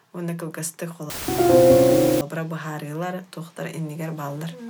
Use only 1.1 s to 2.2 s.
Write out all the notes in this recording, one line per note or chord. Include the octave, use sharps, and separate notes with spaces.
C2 F#4 F#5
F4 F5
C2 C4 C5
C5
C2 C#4 C#5
D#3